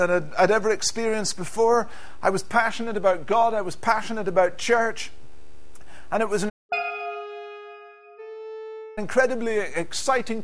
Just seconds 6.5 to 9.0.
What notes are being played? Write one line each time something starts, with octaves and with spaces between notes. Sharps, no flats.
G#4 F5 D#7
A4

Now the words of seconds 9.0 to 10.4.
incredibly exciting